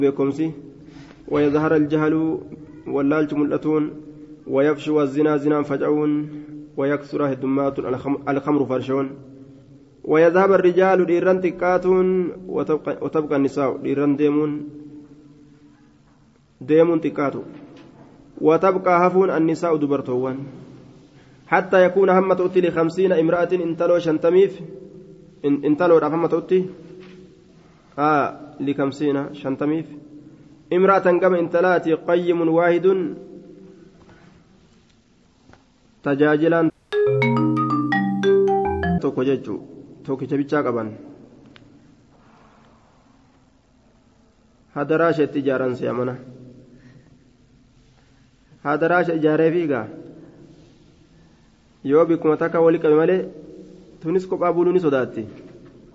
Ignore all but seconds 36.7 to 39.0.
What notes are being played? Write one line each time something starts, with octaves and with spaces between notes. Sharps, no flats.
G#4
C3
A#3
D#4
D#6
D4
G3
G4
G5
E2
F3